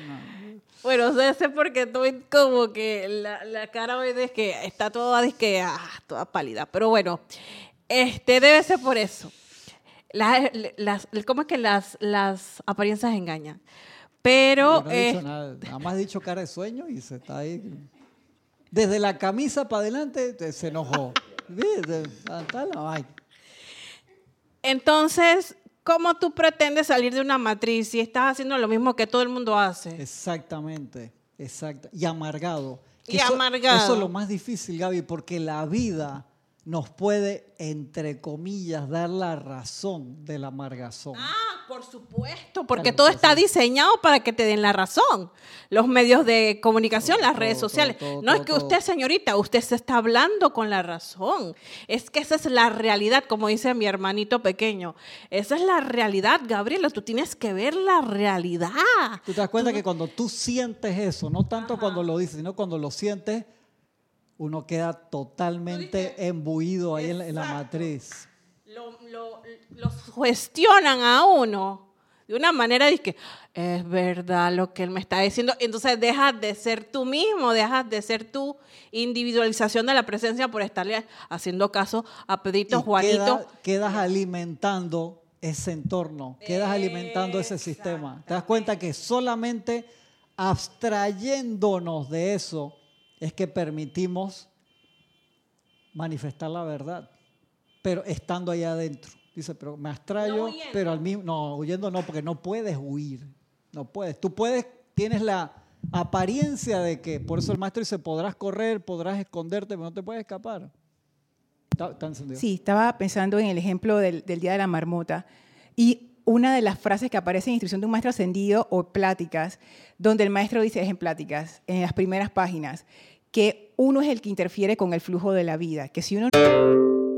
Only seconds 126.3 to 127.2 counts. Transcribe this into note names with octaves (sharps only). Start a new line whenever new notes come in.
D3
C3